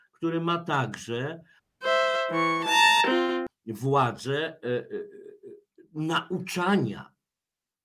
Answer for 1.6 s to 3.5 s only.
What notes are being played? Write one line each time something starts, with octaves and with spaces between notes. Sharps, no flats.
C5 E5
E3 C#6
A5 A#5
C4 F4